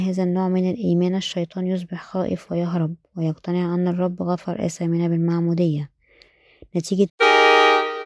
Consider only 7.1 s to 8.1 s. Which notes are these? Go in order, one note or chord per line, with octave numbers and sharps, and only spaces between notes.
D#4 G4 G#4 A#4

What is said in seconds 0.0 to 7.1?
هذا النوع من الإيمان الشيطان يصبح خائف ويهرب ويقتنع أن الرب غفر آثامنا بالمعمودية. نتيجة